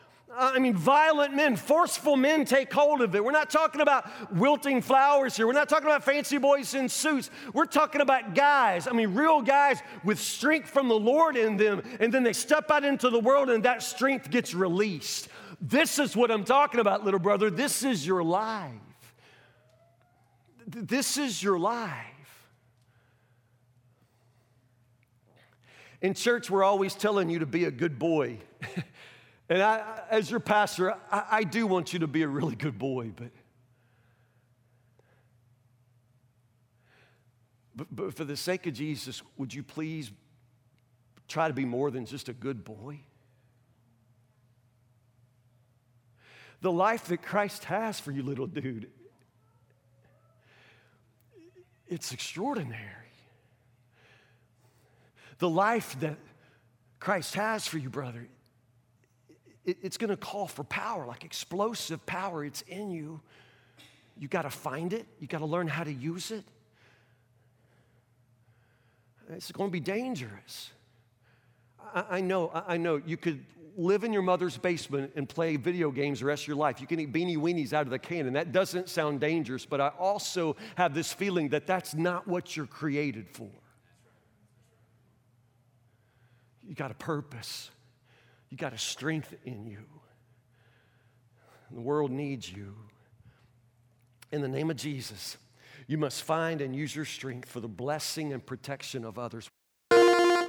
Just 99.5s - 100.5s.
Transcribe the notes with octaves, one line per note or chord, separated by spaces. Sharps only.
F4 A#4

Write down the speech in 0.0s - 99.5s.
Uh, I mean, violent men, forceful men take hold of it. We're not talking about wilting flowers here. We're not talking about fancy boys in suits. We're talking about guys, I mean, real guys with strength from the Lord in them. And then they step out into the world and that strength gets released. This is what I'm talking about, little brother. This is your life. This is your life. In church, we're always telling you to be a good boy. and I, as your pastor, I, I do want you to be a really good boy, but, but, but for the sake of Jesus, would you please try to be more than just a good boy? The life that Christ has for you, little dude, it's extraordinary. The life that Christ has for you, brother, it's going to call for power, like explosive power. It's in you. You got to find it, you got to learn how to use it. It's going to be dangerous. I, know, I know you could live in your mother's basement and play video games the rest of your life. You can eat beanie weenies out of the can, and that doesn't sound dangerous, but I also have this feeling that that's not what you're created for. You got a purpose, you got a strength in you. The world needs you. In the name of Jesus, you must find and use your strength for the blessing and protection of others.